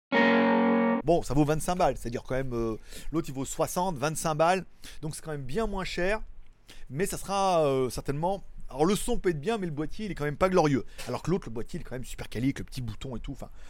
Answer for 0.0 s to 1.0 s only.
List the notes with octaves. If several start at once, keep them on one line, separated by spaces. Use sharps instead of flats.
A#3 C#4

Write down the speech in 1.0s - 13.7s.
Bon, ça vaut 25 balles, c'est-à-dire quand même... Euh, l'autre, il vaut 60, 25 balles. Donc c'est quand même bien moins cher. Mais ça sera euh, certainement Alors le son peut être bien, mais le boîtier il est quand même pas glorieux. Alors que l'autre, le boîtier il est quand même super quali avec le petit bouton et tout. Enfin,